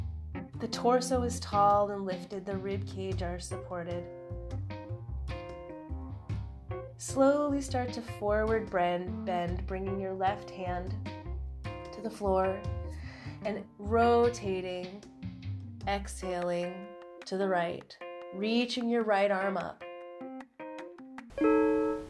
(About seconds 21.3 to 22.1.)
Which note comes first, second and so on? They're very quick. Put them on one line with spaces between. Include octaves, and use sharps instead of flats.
C#5 D#4 A4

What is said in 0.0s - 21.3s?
The torso is tall and lifted, the rib cage are supported. Slowly start to forward bend, bringing your left hand to the floor and rotating, exhaling to the right, reaching your right arm up.